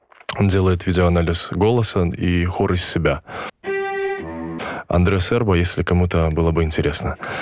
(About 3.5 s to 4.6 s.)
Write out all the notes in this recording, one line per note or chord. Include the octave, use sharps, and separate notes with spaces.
G4
E2